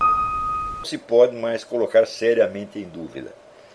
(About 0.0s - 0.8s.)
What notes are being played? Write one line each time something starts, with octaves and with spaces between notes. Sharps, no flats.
D#6